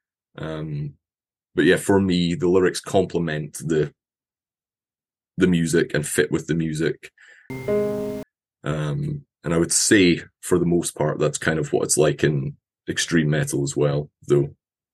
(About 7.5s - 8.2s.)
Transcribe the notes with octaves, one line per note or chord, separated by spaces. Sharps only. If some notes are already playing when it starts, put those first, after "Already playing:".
Already playing: C3 C7
G#3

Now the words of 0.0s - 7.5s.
Um, but yeah, for me, the lyrics complement the the music and fit with the music.